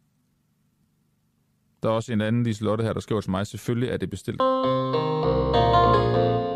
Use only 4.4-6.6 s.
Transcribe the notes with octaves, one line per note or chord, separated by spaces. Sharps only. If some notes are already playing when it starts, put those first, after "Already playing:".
Already playing: C4
C3
D#3
C2
A#2 D#4
F4
A#1
G#4
F2